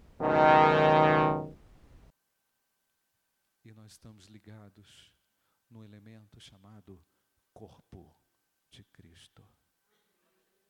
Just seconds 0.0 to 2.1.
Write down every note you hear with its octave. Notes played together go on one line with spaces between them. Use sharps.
C#2 F#2 B2 D#3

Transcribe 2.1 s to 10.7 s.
E nós estamos ligados no elemento chamado corpo de Cristo.